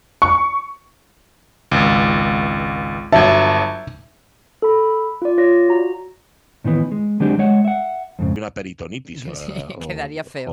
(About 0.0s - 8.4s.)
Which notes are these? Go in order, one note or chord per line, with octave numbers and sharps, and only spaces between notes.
C#6
G#1 C#2
G1 F#3 E5 A5
A4 B5
F4 D5
F4 C#5 D5 A#6
F#4 A#5
A2 D#3 E3 B3
G#3
D3 F#3 G#3 C4 D4 G4
G#3 C#5 F#5
E5 F#5
F2 G#2 C#3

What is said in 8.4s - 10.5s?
una peritonitis. Sí, o- quedaría feo,